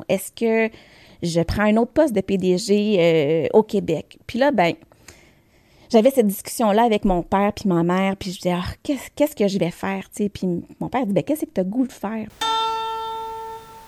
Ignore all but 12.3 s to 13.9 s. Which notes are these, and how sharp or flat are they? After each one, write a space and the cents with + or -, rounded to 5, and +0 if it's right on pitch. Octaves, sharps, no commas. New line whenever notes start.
A4 +30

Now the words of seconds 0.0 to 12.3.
Est-ce que je prends un autre poste de PDG euh, au Québec? Puis là, ben j'avais cette discussion-là avec mon père puis ma mère, puis je disais, ah, qu'est-ce que je vais faire, tu sais? Puis mon père dit, ben, qu'est-ce que tu as goût de faire?